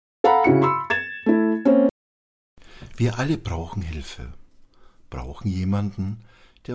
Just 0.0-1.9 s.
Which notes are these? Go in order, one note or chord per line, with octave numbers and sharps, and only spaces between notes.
A4 F5 F#5 A#5 B5
C#3 E4 F#4 C#7
B5 C6 E6
G#6 A6 E7
A3 E4
A#3 C4 C#4